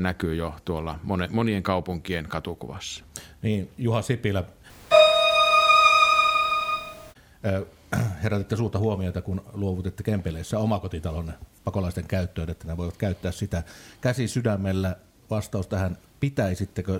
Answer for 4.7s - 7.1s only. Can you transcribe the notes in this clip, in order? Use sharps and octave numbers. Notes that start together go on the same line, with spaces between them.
D#5 E5 D#6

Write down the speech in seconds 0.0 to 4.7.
näkyy jo tuolla monien kaupunkien katukuvassa. Niin, Juha Sipilä,